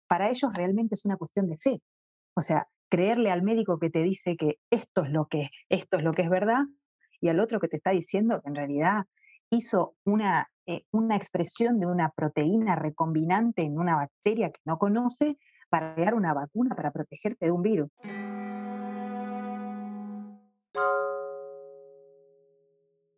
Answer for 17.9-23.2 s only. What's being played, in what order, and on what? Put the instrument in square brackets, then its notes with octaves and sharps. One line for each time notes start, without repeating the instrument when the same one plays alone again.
[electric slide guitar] G#3 G4 [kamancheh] B3
[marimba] G#4 C#5 F#5 C6 D#6 F6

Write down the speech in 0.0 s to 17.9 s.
Para ellos realmente es una cuestión de fe. O sea, creerle al médico que te dice que esto es lo que, esto es, lo que es verdad, y al otro que te está diciendo que en realidad hizo una, eh, una expresión de una proteína recombinante en una bacteria que no conoce para crear una vacuna para protegerte de un virus.